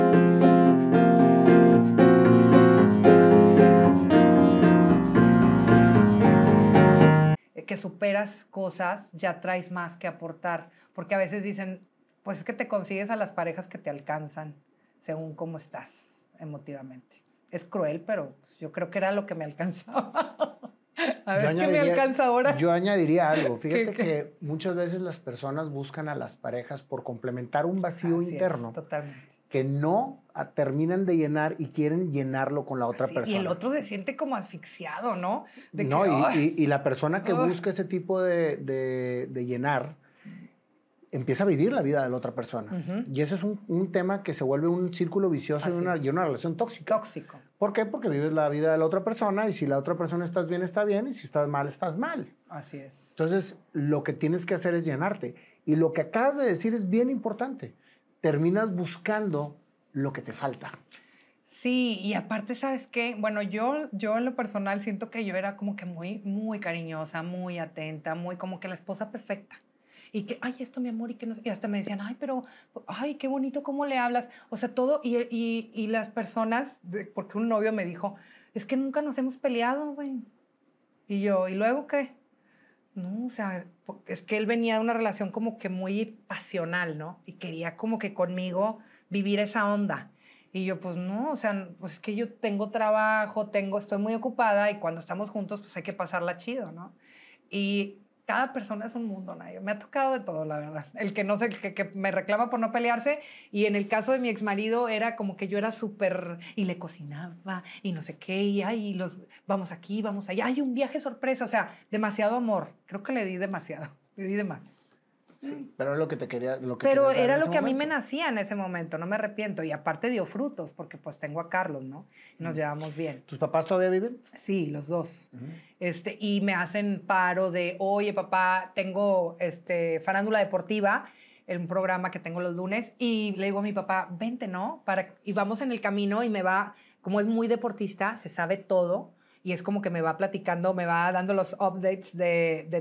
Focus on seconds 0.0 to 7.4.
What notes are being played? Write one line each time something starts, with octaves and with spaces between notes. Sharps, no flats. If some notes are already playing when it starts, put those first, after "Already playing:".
Already playing: F3 G#3 C4 F4
F3
G#3 C4 F4
C3
F3 A#3 F4
C3
F3 A#3 F4
A#2
F3 C4 F#4
A#2
F3 C4 F#4
G#2
F3 G#3 C4 F4
G#2
F3 G#3 C4 F4
F#2
F3 A#3 D#4
F#2
F3 A#3 D#4
C2
A#2 F3
C2
A#2 F3
G#2
D#3 F#3 A#3
G#2
D#3 F#3 A#3
D#3